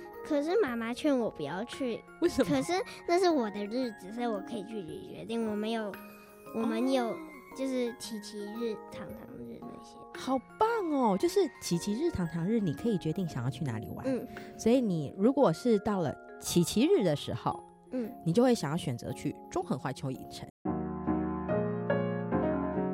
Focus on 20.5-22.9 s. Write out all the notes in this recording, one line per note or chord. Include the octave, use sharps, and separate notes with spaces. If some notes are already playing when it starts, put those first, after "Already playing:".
D#2 D#3 F#3
D#2 D#3 F#3
A#2 F3 G#3 D#5
A#2 F3 G#3 C#5
D#2 C#3 F#3 C5
D#4
C#4
D#4
C#3 F#3 D#4